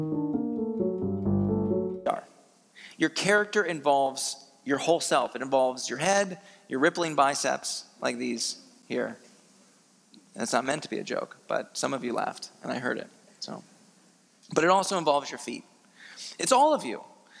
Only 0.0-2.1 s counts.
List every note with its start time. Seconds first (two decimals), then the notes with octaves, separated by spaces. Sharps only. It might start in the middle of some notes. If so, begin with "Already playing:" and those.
Already playing: D#3
0.12 D4
0.34 A#3
0.57 A3
0.80 F#3
1.02 G2
1.25 G1
1.48 A3
1.70 F#3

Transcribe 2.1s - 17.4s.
are. Your character involves your whole self. It involves your head, your rippling biceps, like these here. And it's not meant to be a joke, but some of you laughed, and I heard it. So, but it also involves your feet. It's all of you.